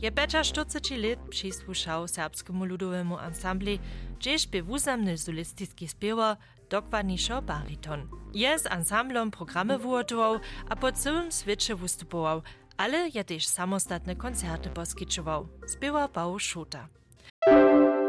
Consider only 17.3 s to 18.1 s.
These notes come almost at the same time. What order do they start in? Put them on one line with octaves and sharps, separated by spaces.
E5 G4 D4 C5